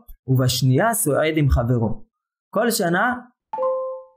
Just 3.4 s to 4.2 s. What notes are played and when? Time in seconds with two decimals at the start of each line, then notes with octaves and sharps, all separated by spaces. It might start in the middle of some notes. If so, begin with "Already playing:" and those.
3.53 A5
3.58 C5
3.62 C6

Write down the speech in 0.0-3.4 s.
ובשנייה סועד עם חברו. כל שנה